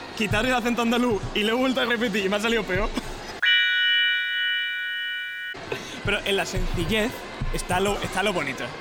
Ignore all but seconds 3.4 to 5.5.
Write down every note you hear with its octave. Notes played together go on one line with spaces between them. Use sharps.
F#6 G#6 A#6 B6 D7 F#7